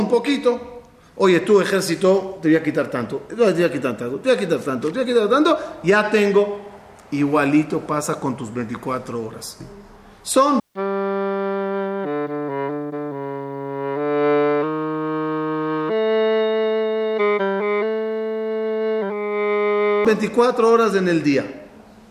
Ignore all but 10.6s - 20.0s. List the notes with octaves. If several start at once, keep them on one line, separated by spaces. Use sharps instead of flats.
G3
D3
D3
C#3
D3
D3
C#3
D3
D#3
A3
G#3
G3
G#3
A3
G3
G#3